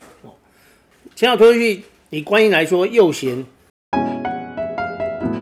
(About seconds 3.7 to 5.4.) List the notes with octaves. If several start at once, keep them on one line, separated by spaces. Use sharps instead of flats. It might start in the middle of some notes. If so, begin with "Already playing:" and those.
B2 G#3 C#4 E4 G#5
F#5
E5
F5
E5
A2 F#3 B3 E4 E5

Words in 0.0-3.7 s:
哦，前脚推出去，以观音来说，右旋